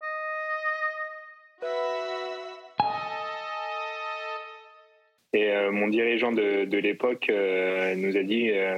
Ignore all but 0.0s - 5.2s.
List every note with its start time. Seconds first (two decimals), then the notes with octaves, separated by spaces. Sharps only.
0.03 D#5
1.62 F#4 B4 E5 B5 E6
2.80 A4 D#5 G#5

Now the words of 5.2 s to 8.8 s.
Et mon dirigeant de, de l'époque nous a dit